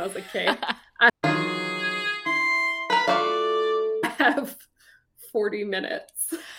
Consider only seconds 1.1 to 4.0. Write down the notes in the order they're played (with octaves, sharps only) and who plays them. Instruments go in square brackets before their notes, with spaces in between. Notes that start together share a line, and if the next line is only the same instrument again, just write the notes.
[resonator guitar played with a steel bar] D#3 E3 F#3 [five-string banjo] F4 [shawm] G#4
[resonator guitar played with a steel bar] E4 [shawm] C6
[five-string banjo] A#4 B4 [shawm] B5
[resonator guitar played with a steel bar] A3 [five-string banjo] F4 F#4 F5 [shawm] D5